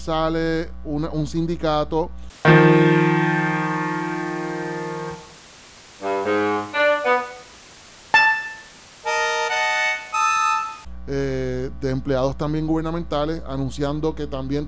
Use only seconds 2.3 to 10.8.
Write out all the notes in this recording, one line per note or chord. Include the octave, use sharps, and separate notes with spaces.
D#3 F3
G2
G#2
D4
B3
A5
A#4 D#5 A5
D#5 F#5 A5
A5 D#6 E6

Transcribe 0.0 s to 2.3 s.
sale una, un sindicato